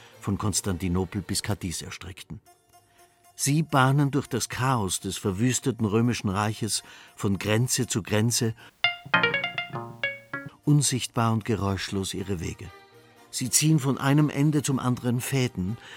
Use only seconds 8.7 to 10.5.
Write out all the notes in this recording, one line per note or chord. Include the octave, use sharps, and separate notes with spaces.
F5
A#2 F3 C#4 F4 D#5
A#4
C#5
F5
F5
A#2 G#3 F4
C#5
C#4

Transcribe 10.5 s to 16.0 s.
unsichtbar und geräuschlos ihre Wege. Sie ziehen von einem Ende zum anderen Fäden,